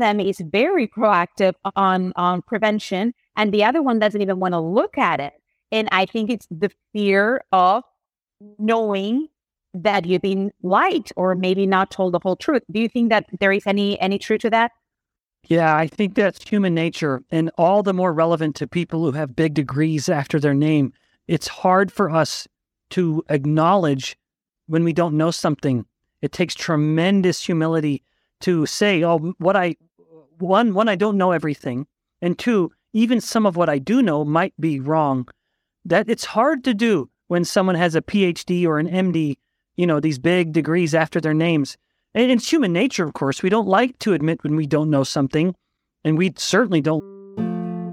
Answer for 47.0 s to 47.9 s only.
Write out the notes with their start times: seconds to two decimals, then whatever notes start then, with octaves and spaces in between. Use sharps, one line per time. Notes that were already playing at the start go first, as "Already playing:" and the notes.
Already playing: G3
47.37 F3 A3